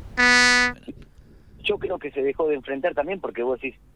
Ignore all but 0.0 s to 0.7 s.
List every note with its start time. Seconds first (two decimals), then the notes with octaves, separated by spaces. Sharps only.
0.18 B3